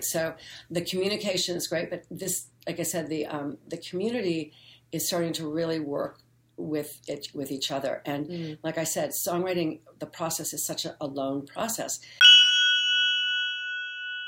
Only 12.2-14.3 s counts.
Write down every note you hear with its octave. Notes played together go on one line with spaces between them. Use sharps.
F#6 E7 F#7